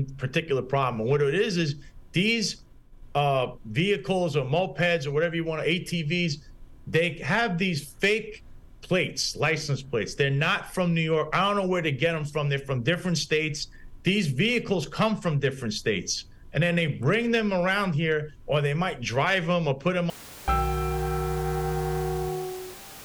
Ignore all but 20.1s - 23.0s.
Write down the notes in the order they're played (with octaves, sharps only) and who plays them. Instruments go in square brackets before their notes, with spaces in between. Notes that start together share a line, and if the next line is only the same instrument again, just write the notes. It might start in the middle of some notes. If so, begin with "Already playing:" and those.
[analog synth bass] B1 [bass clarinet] D#3 [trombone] F#4 [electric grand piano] G5 E6